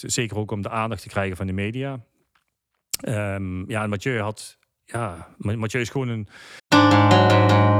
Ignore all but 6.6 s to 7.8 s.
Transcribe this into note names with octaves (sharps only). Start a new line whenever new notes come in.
G#2 D4
G#2
F#3
G#2
G#2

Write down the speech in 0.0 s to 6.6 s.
Zeker ook om de aandacht te krijgen van de media. Ehm, ja, en Mathieu had... Ja, Ma- Mathieu is gewoon een,